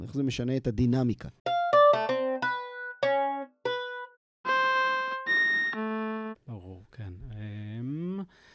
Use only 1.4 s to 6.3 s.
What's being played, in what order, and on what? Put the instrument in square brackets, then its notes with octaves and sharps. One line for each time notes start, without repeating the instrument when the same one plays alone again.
[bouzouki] F5
D5
A3
C4
B4
C#4
B4
[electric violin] C5
A#6
A3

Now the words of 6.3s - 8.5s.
ברור, כן. אמ,